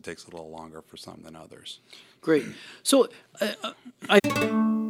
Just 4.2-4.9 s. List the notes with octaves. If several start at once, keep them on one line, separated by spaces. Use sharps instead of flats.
D4
C#4
D4
A3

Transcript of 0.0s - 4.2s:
it takes a little longer for some than others. Great. So uh, I